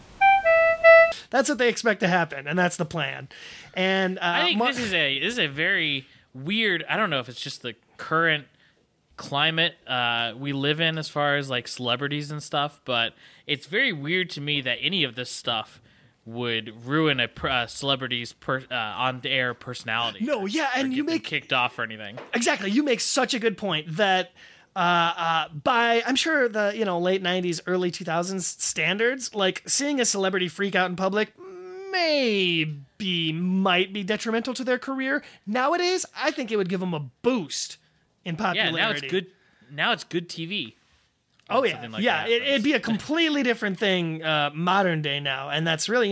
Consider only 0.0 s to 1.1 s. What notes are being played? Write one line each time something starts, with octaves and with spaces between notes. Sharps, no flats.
G5
E5
E5